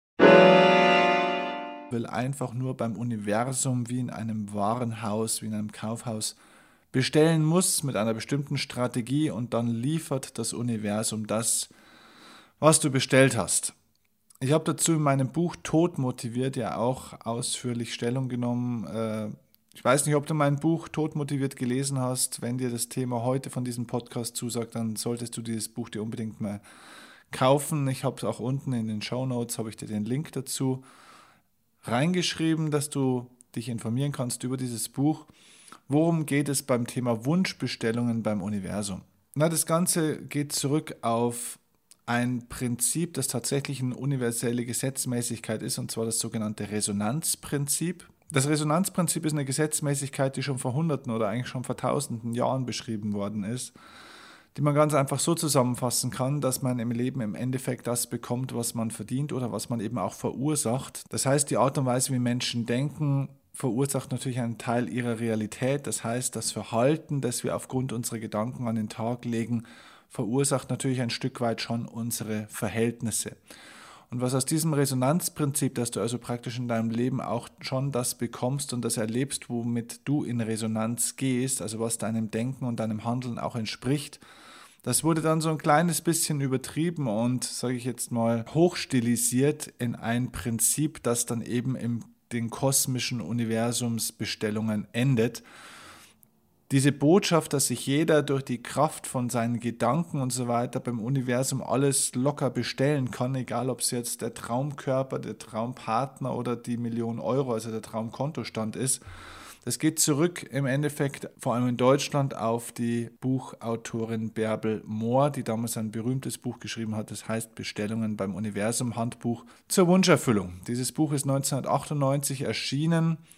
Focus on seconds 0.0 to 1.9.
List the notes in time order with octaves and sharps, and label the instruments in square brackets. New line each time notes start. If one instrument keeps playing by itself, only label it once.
[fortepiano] E3 F#3 G#3 [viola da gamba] B3 D4 F4